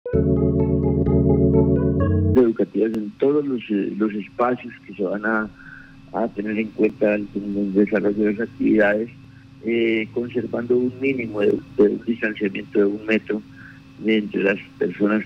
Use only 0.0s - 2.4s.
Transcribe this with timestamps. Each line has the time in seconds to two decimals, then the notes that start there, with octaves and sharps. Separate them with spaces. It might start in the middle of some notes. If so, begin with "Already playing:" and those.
0.06 B4
0.13 D#2 C#3 F#3 A3 A4
0.37 G#4
0.60 A4
0.83 G#4
1.06 D#2 C#3 F#3 A3 G#4
1.29 G#4
1.53 A4
1.76 B4
2.00 F#2 D#3 A3 C#5